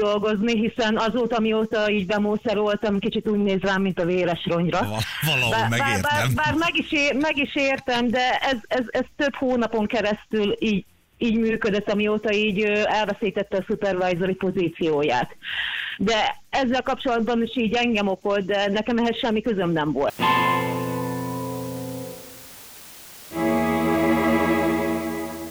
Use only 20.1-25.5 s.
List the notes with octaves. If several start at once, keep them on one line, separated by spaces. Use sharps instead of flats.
F2 B2 B3 G#4 A5 C6
E2 A#3 E4 G#4 C#5